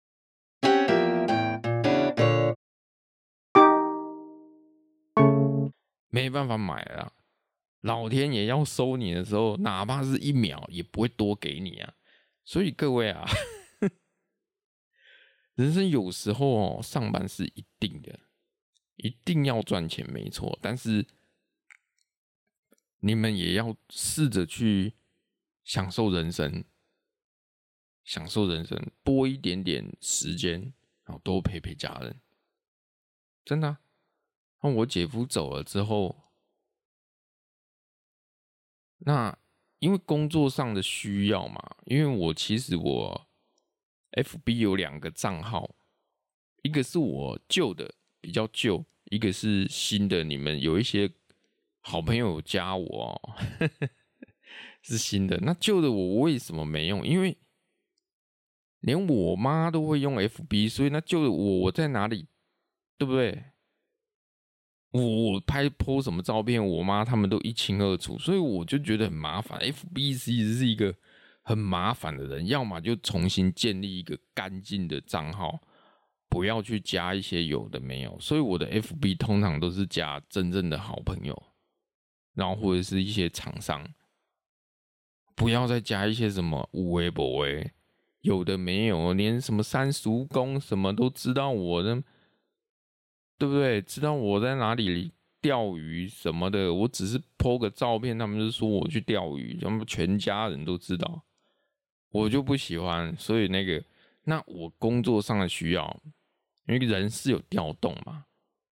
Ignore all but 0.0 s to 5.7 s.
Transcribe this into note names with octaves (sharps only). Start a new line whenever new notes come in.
C4 C#4 E4 G4 C#5 F#5
E2 F3 A#3 G4 E5
E2 A2 G5
A#2
E2 C#3 C#4 D4 E4 F#4
A#2 D3 C#5
D#4 G4 D6
C#3 A3 C#6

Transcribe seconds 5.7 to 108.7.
没办法买啊。老天爷要收你的时候，哪怕是一秒，也不会多给你啊！所以各位啊，人生有时候哦，上班是一定的，一定要赚钱，没错。但是你们也要试着去享受人生，享受人生，多一点点时间，然后多陪陪家人。真的，那我姐夫走了之后。那因为工作上的需要嘛，因为我其实我 FB 有两个账号，一个是我旧的比较旧，一个是新的。你们有一些好朋友加我，呵呵，是新的。那旧的我为什么没用？因为 连我妈都会用 FB，所以那就我我在哪里，对不对？我拍 po 什么照片，我妈他们都一清二楚，所以我就觉得很麻烦。FB 其实是一个 很麻烦的人，要么就重新建立一个干净的账号，不要去加一些有的没有。所以我的 FB 通常都是加真正的好朋友，然后或者是一些厂商，不要再加一些什么无微博微，有的没有，连什么三叔公什么都知道我的。对不对？知道我在哪里 钓鱼什么的，我只是 po 个照片，他们就说我去钓鱼，他们全家人都知道，我就不喜欢。所以那个，那我工作上的需要，因为人是有调动嘛，